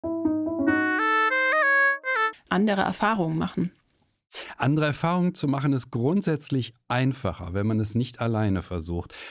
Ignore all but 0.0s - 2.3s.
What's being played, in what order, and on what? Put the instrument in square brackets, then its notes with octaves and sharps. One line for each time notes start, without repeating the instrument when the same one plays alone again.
[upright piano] E4
D#4
E4
C#4
[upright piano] D#4 [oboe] F#4
[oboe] A4
C5
D#5
C#5
C5
A4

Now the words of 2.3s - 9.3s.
andere Erfahrungen machen. Andere Erfahrungen zu machen ist grundsätzlich einfacher, wenn man es nicht alleine versucht.